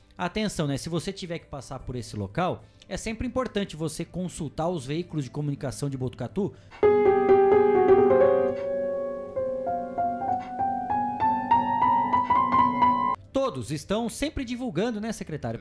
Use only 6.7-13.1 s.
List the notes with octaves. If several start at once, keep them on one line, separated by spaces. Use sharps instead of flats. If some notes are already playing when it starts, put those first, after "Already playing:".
G#4
G4
G4
G#4
F#4
G4
G#4
C5
C#5
C5
F5
F5
G5
F#5
G5
G#5
A5
A#5
B5
B5
B5
C6
C6
B5
B5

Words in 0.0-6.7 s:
atenção, né? Se você tiver que passar por esse local, é sempre importante você consultar os veículos de comunicação de Botucatu.